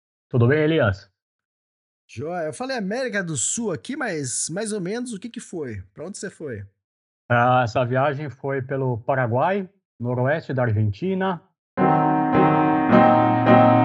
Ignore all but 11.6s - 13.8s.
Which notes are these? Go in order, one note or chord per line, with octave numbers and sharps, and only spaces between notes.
D#3 F#3 C4
D#3 F#3 C4
A#2 F#3 C4 D#4
A#2 F#3 C4 D#4